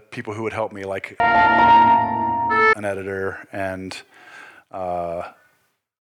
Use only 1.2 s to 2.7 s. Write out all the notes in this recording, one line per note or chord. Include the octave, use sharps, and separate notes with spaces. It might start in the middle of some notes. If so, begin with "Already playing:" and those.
Already playing: A#4 F5 A5
A5
A#5
A4